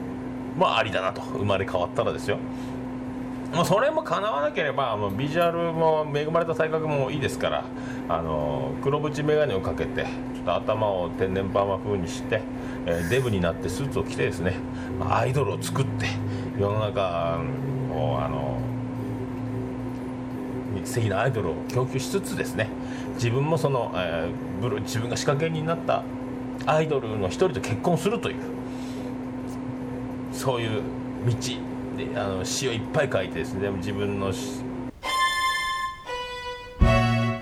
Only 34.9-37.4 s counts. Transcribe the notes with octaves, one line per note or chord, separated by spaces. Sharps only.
C6 A6
B4
A#2 F#4 C#5 E5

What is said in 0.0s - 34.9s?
もありだなと生まれ変わったらですよ。まあ、それも叶わなければもうビジュアルも恵まれた体格もいいですからあの黒縁眼鏡をかけてちょっと頭を天然パーマ風にして、えー、デブになってスーツを着てですねアイドルを作って世の中をあの素敵なアイドルを供給しつつですね自分もその、えー、自分が仕掛け人になったアイドルの一人と結婚するというそういう道であの詩をいっぱい書いてですね自分の